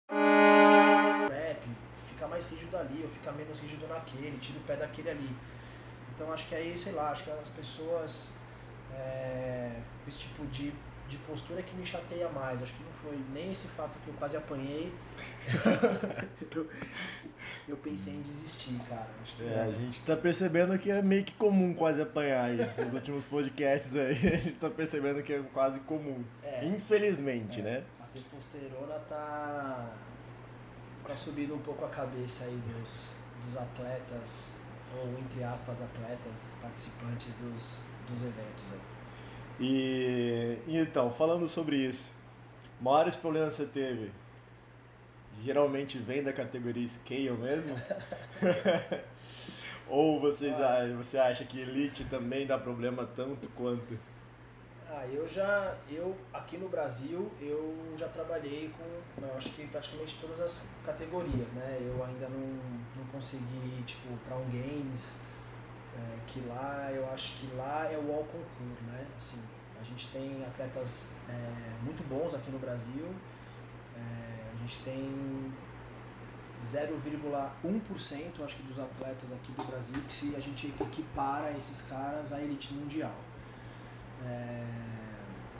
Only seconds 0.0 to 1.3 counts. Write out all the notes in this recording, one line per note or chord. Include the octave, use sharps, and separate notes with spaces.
G#3 D4